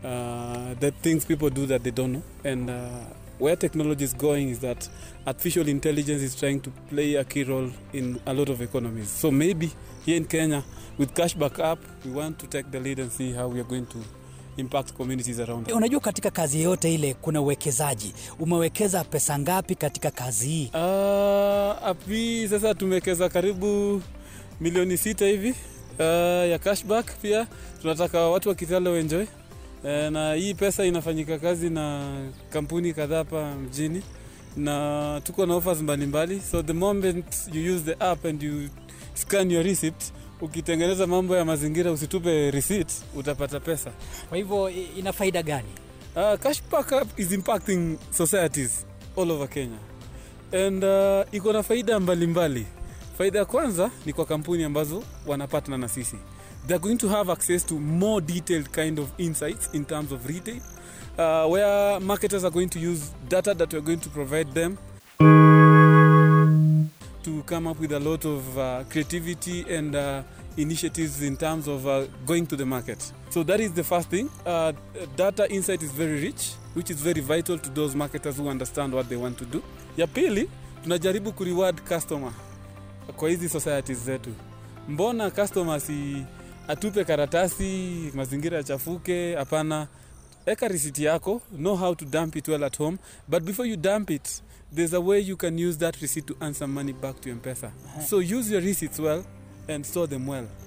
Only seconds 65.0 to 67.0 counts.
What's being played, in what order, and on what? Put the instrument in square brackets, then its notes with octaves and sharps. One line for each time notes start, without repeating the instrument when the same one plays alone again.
[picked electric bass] D#3 [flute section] G#4 B4 C#6